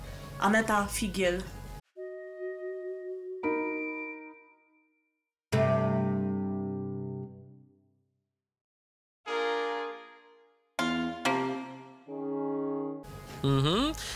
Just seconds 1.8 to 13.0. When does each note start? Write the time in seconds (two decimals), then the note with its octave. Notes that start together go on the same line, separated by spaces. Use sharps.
1.97 F#4 D#5
3.43 D#4 A#4 B5 D7
5.52 G2 C3 A3
9.27 A#3 D4 F4 G#4 A#4
10.79 E2 F4
11.25 C3 F3 A#3
12.09 D#3 C#4 G#4